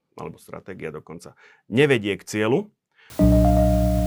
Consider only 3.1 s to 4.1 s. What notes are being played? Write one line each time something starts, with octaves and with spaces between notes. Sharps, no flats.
B1 A#2 F#3 D4 D#5
D#5
F5
D#5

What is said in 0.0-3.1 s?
alebo stratégia dokonca, nevedie k cieľu